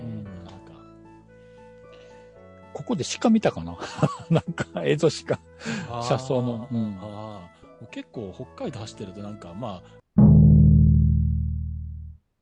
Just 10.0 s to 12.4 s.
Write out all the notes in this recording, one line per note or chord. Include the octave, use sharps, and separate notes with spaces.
D#1 C3 D#3 G#3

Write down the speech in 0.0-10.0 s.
うん。ここで鹿見たかな？なんか、映像鹿。車窓のうんあー結構北海道走ってるとなんか、ま